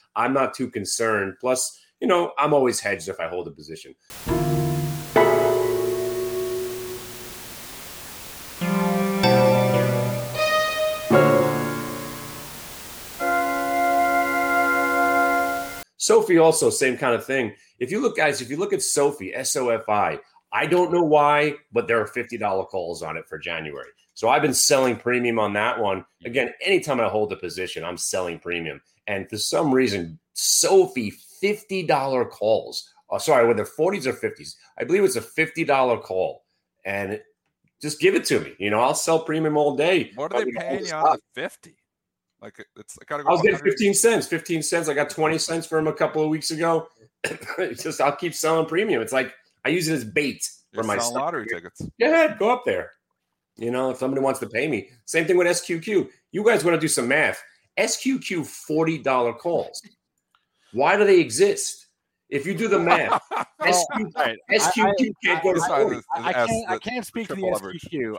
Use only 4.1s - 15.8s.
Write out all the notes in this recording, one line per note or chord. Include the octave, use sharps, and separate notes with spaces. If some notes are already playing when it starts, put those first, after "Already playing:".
E2 D3 A#3 E4 F4
A#2 F#4 G#4 A4 E5 F#5 B5
F3 G3
B2 A#3 E4 C5 F#5 A5
B2 B4 D5
D#5
A#2 D3 F#4 C5 C#5 F6
C#4 F4 B4 F5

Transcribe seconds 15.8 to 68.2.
SOFI also same kind of thing. If you look, guys, if you look at Sophie SOFI, S O F I, I don't know why, but there are fifty dollar calls on it for January. So I've been selling premium on that one. Again, anytime I hold a position, I'm selling premium. And for some reason, SoFi fifty dollar calls. Oh, sorry, whether forties or fifties, I believe it's a fifty dollar call, and just give it to me. You know, I'll sell premium all day. What are they paying you on the fifty? Like it's I gotta go. I was getting 15 cents. 15 cents. I got 20 cents for him a couple of weeks ago. just I'll keep selling premium. It's like I use it as bait for You're my lottery tickets. Go ahead, go up there. You know, if somebody wants to pay me. Same thing with SQQ. You guys want to do some math. SQQ $40 calls. Why do they exist? If you do the math, SQ, right. SQQ can't go to I, I, I, can't, I can't speak to the SQQ.